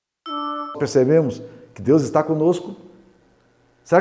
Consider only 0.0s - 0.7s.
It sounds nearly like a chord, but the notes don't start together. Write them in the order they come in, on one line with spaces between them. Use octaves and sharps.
E4 E6 D4